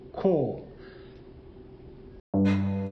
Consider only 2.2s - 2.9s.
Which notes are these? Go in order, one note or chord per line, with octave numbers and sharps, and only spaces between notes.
G2